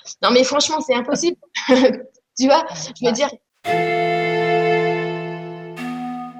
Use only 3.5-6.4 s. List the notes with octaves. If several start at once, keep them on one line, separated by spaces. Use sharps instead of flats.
E3 F4 A4 F5
B3